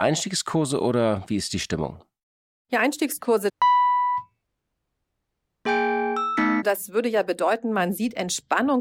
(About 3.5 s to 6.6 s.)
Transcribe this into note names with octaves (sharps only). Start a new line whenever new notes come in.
B5
A#3 G#4 G5 G#5 G6 D7
E6
A3 B3 D#4 B6 C#7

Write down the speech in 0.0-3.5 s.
Einstiegskurse oder wie ist die Stimmung? Ja, Einstiegskurse,